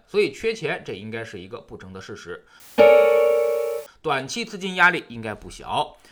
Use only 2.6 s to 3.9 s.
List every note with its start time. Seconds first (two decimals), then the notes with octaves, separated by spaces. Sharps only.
2.78 A4 A#4 C#5 D5 G#5